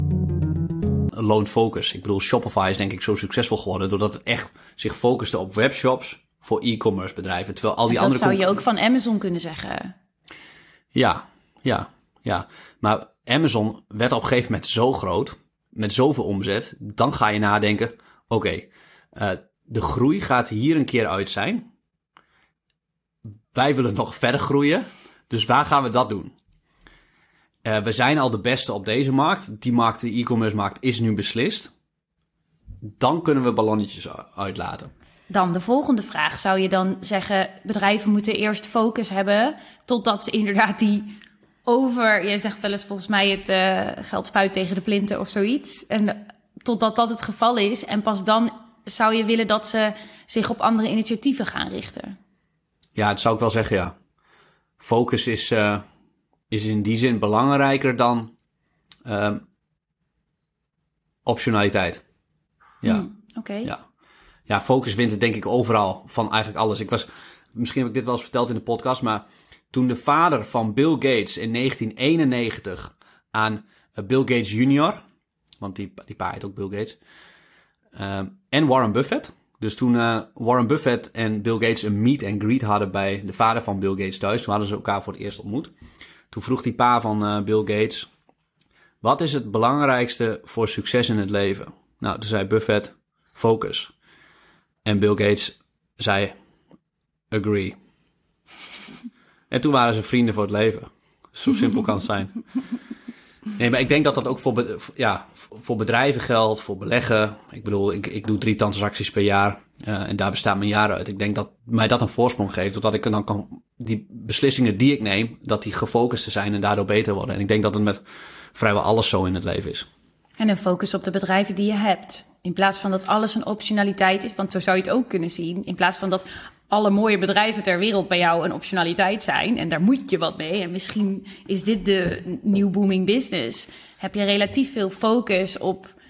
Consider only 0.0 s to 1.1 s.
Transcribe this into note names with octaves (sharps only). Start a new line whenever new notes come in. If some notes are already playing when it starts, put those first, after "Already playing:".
Already playing: F2 D3
F#3
F3
D#3
E3
E3
F2 C#3 G#3